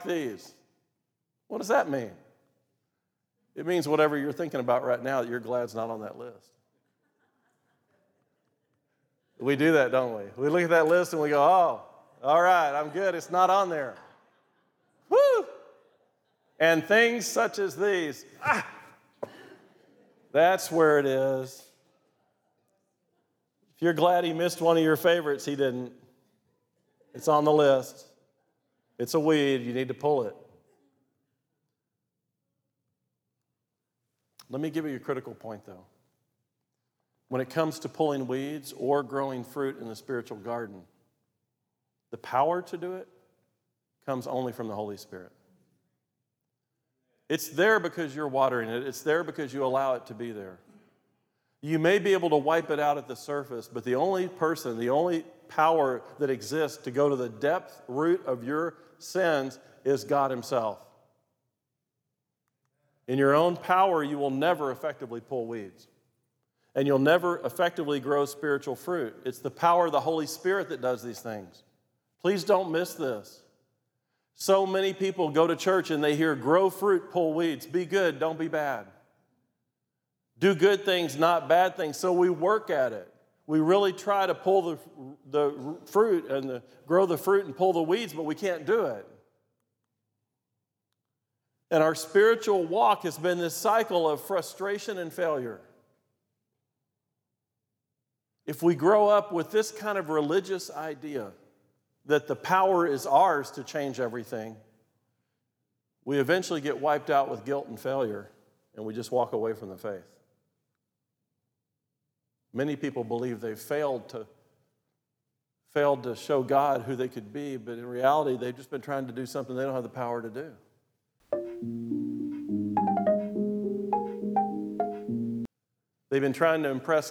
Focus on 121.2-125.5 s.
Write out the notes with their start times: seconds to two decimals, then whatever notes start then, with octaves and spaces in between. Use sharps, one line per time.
121.33 F4 D5
121.62 A#2
121.91 D4
122.20 D4
122.48 G#2
122.77 G3 G#5
122.87 G5
122.97 F5
123.06 G#3 D#5
123.35 G#3
123.64 G4
123.93 A#4 G#5
124.22 G#3
124.36 G5
124.50 D#4
124.79 G#4 F5
125.08 A#2